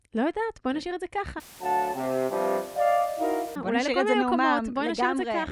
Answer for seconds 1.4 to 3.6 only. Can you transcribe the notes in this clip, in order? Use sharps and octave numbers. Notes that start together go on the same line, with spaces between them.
D2 F#3 F5 F#5 A5
C3
G2 C3 F3
D5 D#5 F5
D#4 E4 F#4 A#4 F5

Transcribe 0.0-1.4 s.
לא יודעת, בואי נשאיר את זה ככה.